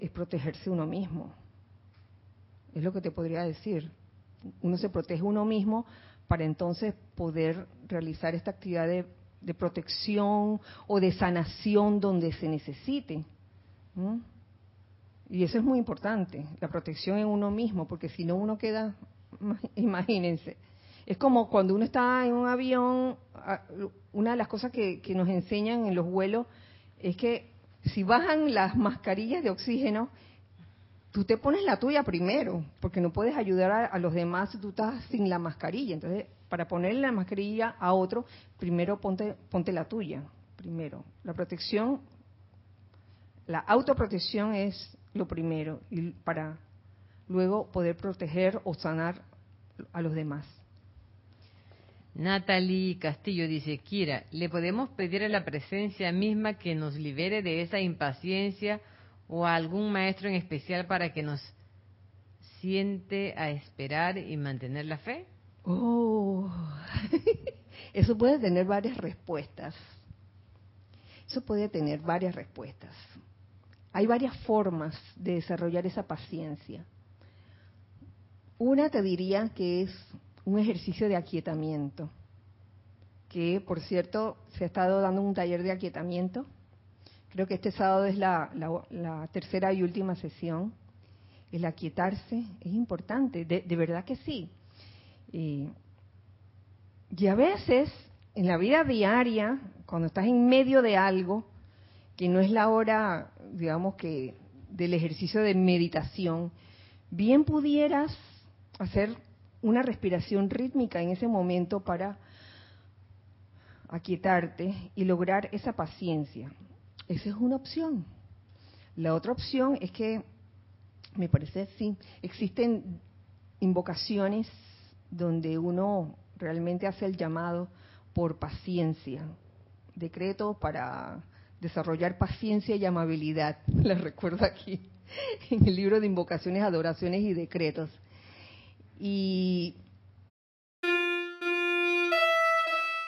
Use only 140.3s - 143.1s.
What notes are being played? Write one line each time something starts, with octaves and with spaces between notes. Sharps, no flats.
F4
F4
E5
E5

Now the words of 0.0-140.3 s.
es protegerse uno mismo. Es lo que te podría decir. Uno se protege uno mismo para entonces poder realizar esta actividad de, protección o de sanación donde se necesite. Y eso es muy importante, la protección en uno mismo, porque si no uno queda, imagínense, Es como cuando uno está en un avión, una de las cosas que, que nos enseñan en los vuelos es que si bajan las mascarillas de oxígeno, tú te pones la tuya primero, porque no puedes ayudar a, los demás si tú estás sin la mascarilla. Entonces, para ponerle la mascarilla a otro, primero ponte, ponte la tuya, primero. La protección, la autoprotección es lo primero, y para luego poder proteger o sanar a los demás. Natalie Castillo dice, Kira, ¿le podemos pedir a la presencia misma que nos libere de esa impaciencia o a algún maestro en especial para que nos siente a esperar y mantener la fe? Oh, eso puede tener varias respuestas. Eso puede tener varias respuestas. Hay varias formas de desarrollar esa paciencia. Una te diría que es un ejercicio de aquietamiento, que por cierto se ha estado dando un taller de aquietamiento Creo que este sábado es la, tercera y última sesión. El aquietarse es importante, de, verdad que sí. y a veces, en la vida diaria, cuando estás en medio de algo, que no es la hora, digamos que, del ejercicio de meditación, bien pudieras hacer una respiración rítmica en ese momento para aquietarte y lograr esa paciencia. Esa es una opción. La otra opción es que, me parece, sí, existen invocaciones donde uno realmente hace el llamado por paciencia. Decreto para desarrollar paciencia y amabilidad. Les recuerdo aquí en el libro de invocaciones, adoraciones y decretos. Y